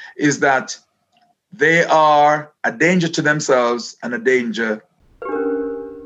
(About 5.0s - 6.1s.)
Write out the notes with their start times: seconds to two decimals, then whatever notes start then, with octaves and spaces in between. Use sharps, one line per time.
5.22 B4
5.25 G4
5.29 D4
5.32 A#4
5.35 C#4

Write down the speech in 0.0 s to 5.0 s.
is that they are a danger to themselves and a danger